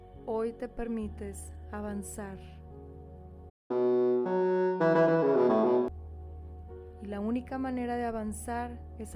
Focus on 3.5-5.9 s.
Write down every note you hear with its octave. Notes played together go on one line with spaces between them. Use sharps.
B2
F#3
E3
E3
E3
C#3
B2
A2
B2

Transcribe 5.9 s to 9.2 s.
Y la única manera de avanzar es